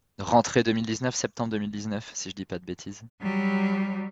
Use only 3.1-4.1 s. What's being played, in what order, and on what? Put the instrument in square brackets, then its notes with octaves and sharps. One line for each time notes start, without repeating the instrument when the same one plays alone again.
[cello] F#3 G3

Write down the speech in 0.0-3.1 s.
rentrée 2019, septembre 2019, si je dis pas de bêtises.